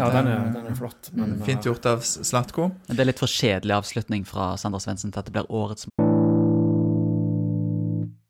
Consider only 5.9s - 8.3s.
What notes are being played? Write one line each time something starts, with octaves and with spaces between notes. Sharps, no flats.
A2 E3 D4